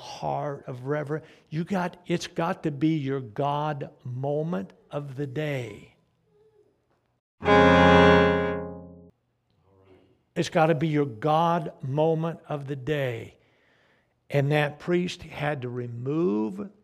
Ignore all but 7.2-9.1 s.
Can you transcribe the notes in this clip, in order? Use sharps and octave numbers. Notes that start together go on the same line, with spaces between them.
F2 C#3 G#3 C4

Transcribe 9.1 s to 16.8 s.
It's got to be your God moment of the day. And that priest had to remove